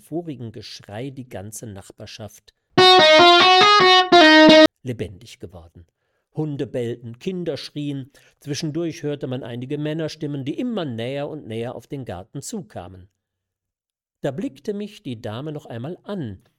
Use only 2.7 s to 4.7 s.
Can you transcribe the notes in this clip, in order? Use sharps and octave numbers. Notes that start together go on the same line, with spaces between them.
F#4
D#4
F4
F#4
G#4
F#4
F4
D#4
D#4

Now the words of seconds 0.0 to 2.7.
vorigen Geschrei die ganze Nachbarschaft